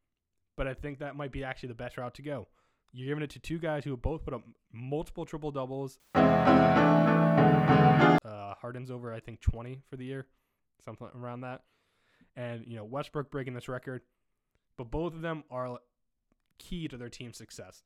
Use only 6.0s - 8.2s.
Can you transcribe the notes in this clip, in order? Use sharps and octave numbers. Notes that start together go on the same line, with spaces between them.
E2 C3 G#3 C4 E4
E2 C3 G#3 C4 E4
E3 A3 D4
E3 A3 D4
E2 D3 G#3 B3
E2 D3 G#3 B3
E3 B3 D4 F4 G#4